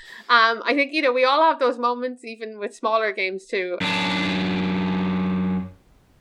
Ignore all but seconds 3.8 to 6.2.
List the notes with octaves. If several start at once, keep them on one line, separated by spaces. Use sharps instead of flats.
F#2 D4